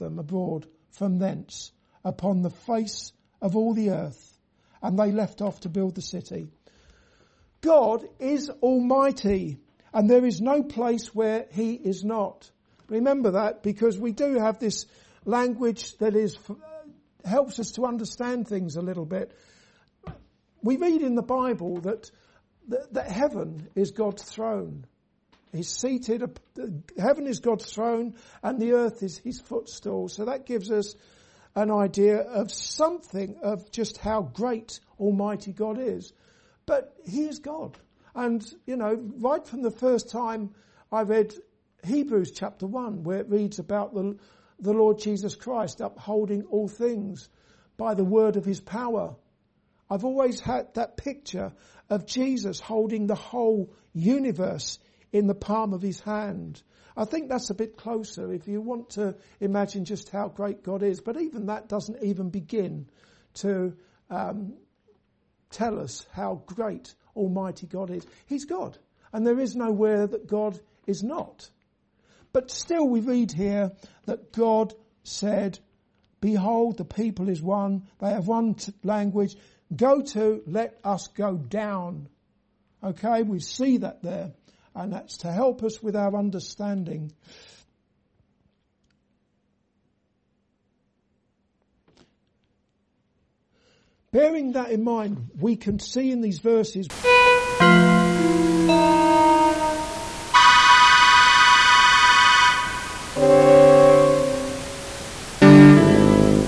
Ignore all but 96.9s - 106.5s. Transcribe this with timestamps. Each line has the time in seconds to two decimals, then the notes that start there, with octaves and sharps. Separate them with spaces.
97.05 B4
97.60 F3 A3 F4 B4
98.17 E4
98.69 D#4 E5
100.34 B5 C#6 D#6 F#6 G6 A6
103.18 D3 C4 G4 C#5
105.42 D3 G3 D4
105.77 G#1 E4